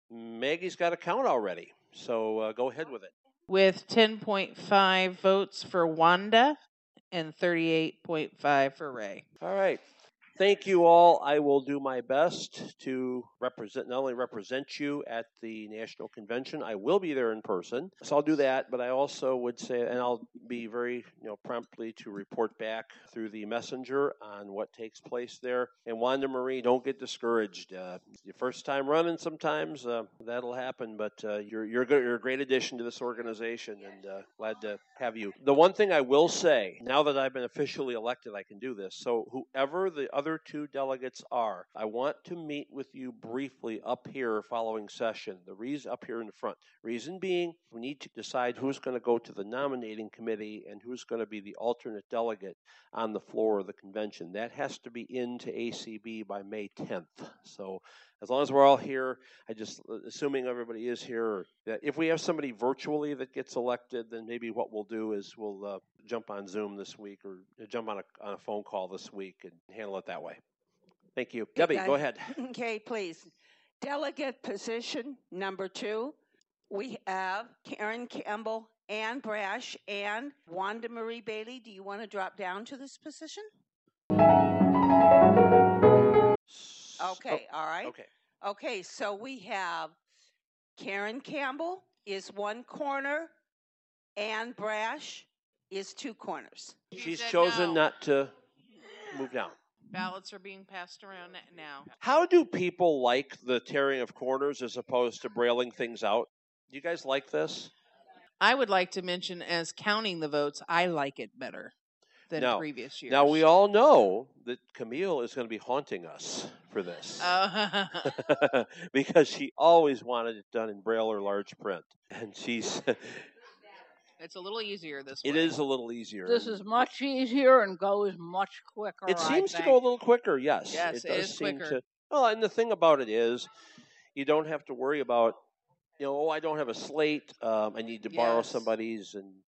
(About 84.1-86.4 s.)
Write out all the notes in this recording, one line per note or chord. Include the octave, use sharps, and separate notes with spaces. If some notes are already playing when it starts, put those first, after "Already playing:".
Already playing: G#2 D#3 F#3
E5 G#5
F#5 A#5
F#2 C#3 F#3
B5
A#5
E5 G#5
E5 G#5
C#5 E5
G#2 F#3 F#4
F#4 A#4
F#4 A#4
B2 G#3 G#4 B4
G#4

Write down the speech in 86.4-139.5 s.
Okay, oh, all Oh, right. okay. Okay, so we have Karen Campbell is one corner, Ann Brash is two corners. She She's said chosen no. not to move down. Ballots are being passed around now. How do people like the tearing of corners as opposed to brailing things out? Do you guys like this? I would like to mention, as counting the votes, I like it better than Now- previous years. Now we all know that Camille is going to be haunting us for this. Uh, because she always wanted it done in braille or large print. And she's it's a little easier this way. it is a little easier. This is much easier and goes much quicker. it I seems to go a little quicker, yes. Yes, it it does is seem quicker. to well and the thing about it is you don't have to worry about you know, oh I don't have a slate, um, I need to borrow somebody's and